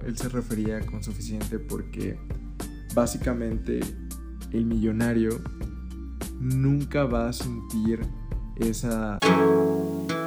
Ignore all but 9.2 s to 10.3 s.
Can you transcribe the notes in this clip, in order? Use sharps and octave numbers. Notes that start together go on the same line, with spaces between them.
F#2 E3 A3 C#4 G#5
E3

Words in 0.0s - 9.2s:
él se refería con suficiente porque básicamente el millonario nunca va a sentir esa